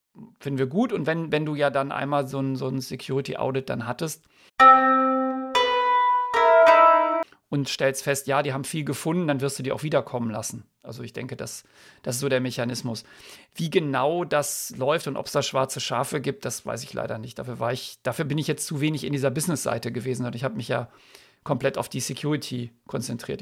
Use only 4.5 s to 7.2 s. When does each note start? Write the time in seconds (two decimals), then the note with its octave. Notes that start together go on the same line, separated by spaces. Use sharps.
4.60 C4
5.55 B4
6.34 E4 A#4
6.67 D#4 E4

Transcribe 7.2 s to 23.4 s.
und stellst fest, ja, die haben viel gefunden, dann wirst du die auch wiederkommen lassen. Also ich denke, das, das ist so der Mechanismus. Wie genau das läuft und ob es da schwarze Schafe gibt, das weiß ich leider nicht. Dafür war ich, dafür bin ich jetzt zu wenig in dieser Business-Seite gewesen und ich habe mich ja komplett auf die Security konzentriert.